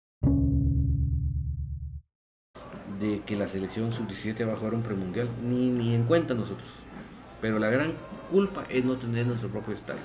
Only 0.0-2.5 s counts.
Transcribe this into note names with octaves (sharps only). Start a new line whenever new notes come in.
D#1 C#2 C#4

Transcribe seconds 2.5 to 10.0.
de que la selección sub-17 va a jugar un premundial, ni, ni en cuenta nosotros. Pero la gran culpa es no tener nuestro propio estadio.